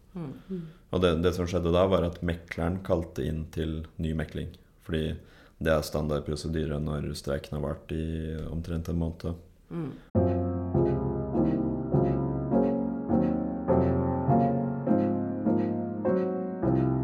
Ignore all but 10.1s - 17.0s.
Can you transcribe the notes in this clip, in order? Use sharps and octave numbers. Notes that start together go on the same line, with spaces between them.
F#2 F3 C4
C#2 C3 F3 G#3
C2 C3 D#3 A#3
C#2 C#3 F#3 C4 F#4
F#3 A#3 C#4 G#4 C5
D#2 D#3 F#3 C4
F2 C3 F#3 C4
C#3 F#3 A#3 C#4 F4
G#2 F3 C4
G#2 F3 A#3
F#3 C4 F#4 C5
C2 C3 F3 C4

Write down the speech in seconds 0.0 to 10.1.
Mm. Og det, det som skjedde da, var at mekleren kalte inn til ny mekling. Fordi det er standard prosedyre når streiken har vart i omtrent en måned. Mm.